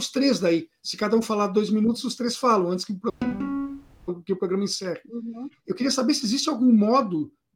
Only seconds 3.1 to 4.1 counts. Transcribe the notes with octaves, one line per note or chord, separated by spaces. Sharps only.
B3
G3
C#4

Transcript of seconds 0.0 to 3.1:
os três daí. Se cada um falar dois minutos, os três falam, antes que,